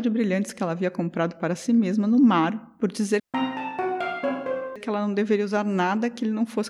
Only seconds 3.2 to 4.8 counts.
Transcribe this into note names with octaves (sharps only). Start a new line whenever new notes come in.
C4 A#5
A5
F#4 F#5
F5
C4 C#5
C5